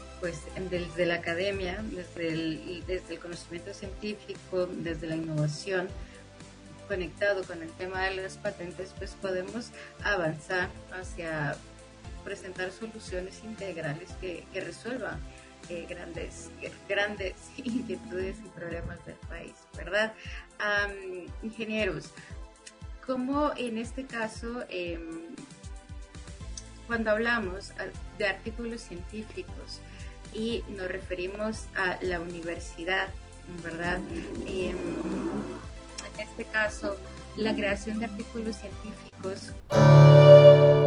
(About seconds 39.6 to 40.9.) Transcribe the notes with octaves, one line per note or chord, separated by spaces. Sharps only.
D2 A2 D5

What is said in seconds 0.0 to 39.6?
pues desde la academia, desde desde el conocimiento científico, desde la innovación, conectado con el tema de las patentes, pues podemos avanzar hacia presentar soluciones integrales que, resuelvan eh, grandes, grandes inquietudes y problemas del país, ¿verdad? ingenieros, ¿cómo en este caso, em, cuando hablamos de artículos científicos y nos referimos a la universidad, ¿verdad? Em, en este caso, la creación de artículos científicos,